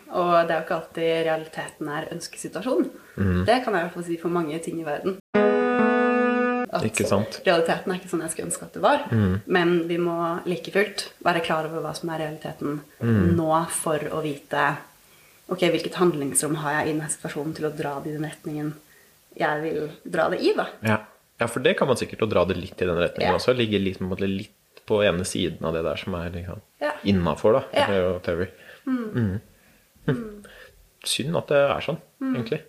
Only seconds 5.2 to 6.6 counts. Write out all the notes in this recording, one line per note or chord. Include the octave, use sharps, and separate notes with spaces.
G#3 B3
A3